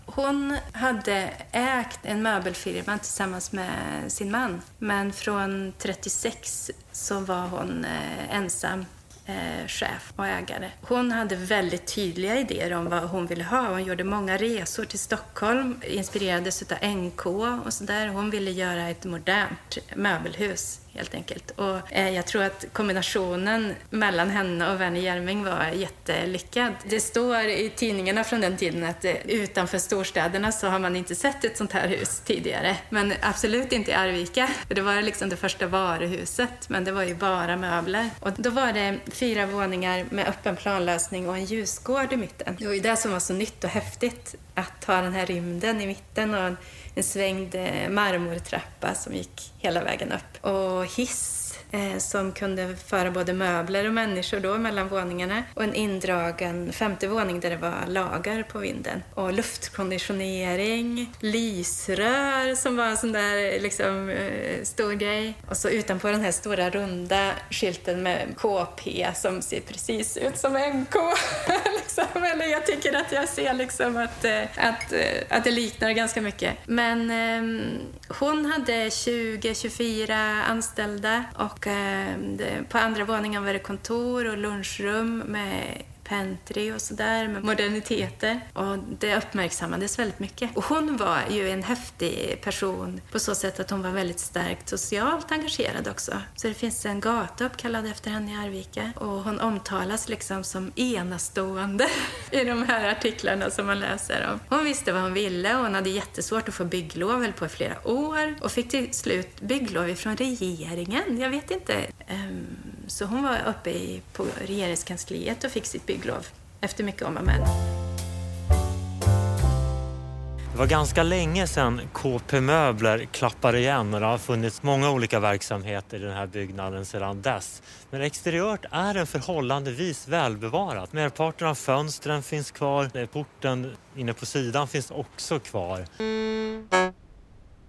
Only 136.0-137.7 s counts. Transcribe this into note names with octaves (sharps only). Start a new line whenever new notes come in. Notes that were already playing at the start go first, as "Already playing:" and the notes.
Already playing: A3
F#3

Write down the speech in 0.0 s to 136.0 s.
Hon hade ägt en möbelfirma tillsammans med sin man. Men från 36 så var hon eh, ensam eh, chef och ägare. Hon hade väldigt tydliga idéer om vad hon ville ha. Hon gjorde många resor till Stockholm, inspirerades av NK och sådär. Hon ville göra ett modernt möbelhus helt enkelt. Och eh, jag tror att kombinationen mellan henne och Werner Jerming var jättelyckad. Det står i tidningarna från den tiden att eh, utanför storstäderna så har man inte sett ett sånt här hus tidigare. Men absolut inte i Arvika. För det var liksom det första varuhuset, men det var ju bara möbler. Och då var det fyra våningar med öppen planlösning och en ljusgård i mitten. Det var ju det som var så nytt och häftigt, att ha den här rymden i mitten och en, en svängd eh, marmortrappa som gick hela vägen upp. Och hiss eh, som kunde föra både möbler och människor då mellan våningarna. Och en indragen femte våning där det var lagar på vinden. Och luftkonditionering, lysrör som var en sån där liksom, eh, stor grej. Och så utanpå den här stora runda skylten med KP som ser precis ut som NK. liksom. Eller jag tycker att jag ser liksom att, eh, att, eh, att det liknar ganska mycket. Men eh, hon hade 20-24 anställda och eh, på andra våningen var det kontor och lunchrum med pentry och sådär med moderniteter. Och det uppmärksammades väldigt mycket. Och hon var ju en häftig person på så sätt att hon var väldigt starkt socialt engagerad också. Så det finns en gata uppkallad efter henne i Arvika och hon omtalas liksom som enastående i de här artiklarna som man läser om. Hon visste vad hon ville och hon hade jättesvårt att få bygglov, höll på i flera år och fick till slut bygglov ifrån regeringen. Jag vet inte. Um, så hon var uppe i, på regeringskansliet och fick sitt bygglov efter mycket om och men. Det var ganska länge sedan KP Möbler klappade igen och det har funnits många olika verksamheter i den här byggnaden sedan dess. Men exteriört är den förhållandevis välbevarat. Merparten av fönstren finns kvar, porten inne på sidan finns också kvar.